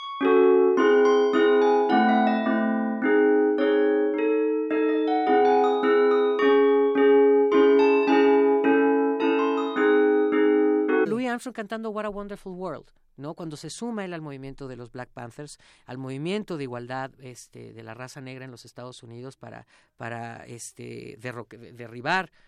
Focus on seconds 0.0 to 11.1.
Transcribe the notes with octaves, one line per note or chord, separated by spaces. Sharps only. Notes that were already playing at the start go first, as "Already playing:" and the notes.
Already playing: C#6
C#4 F#4 A4
C4 E4 G#4 C6
C6
C4 E4 G#4 D#6
G#5
A3 C4 E4 F#5
E5
D#5
A3 C4 E4
C4 D#4 G#4
C4 D#4 G#4 C#5
D#4 A4
D#4 A4 D#5
D#5
F#5
C4 E4 G#4 F#5
G#5
D#6
C4 E4 G#4 E6
D#6
C#4 G#4 C#6
C#4 G#4
C#4 E4 G#4 C6
A5
A5
C#4 E4 G#4 G#5
C#4 E4 A4
C#4 E4 A4 A5
C6
D#6
C4 D#4 G#4 D#6
C4 D#4 G#4
C4 D#4 F#4 A4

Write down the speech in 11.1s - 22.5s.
Louis Armstrong cantando What a Wonderful World, ¿no? Cuando se suma él al movimiento de los Black Panthers, al movimiento de igualdad este, de la raza negra en los Estados Unidos para, para este, derribar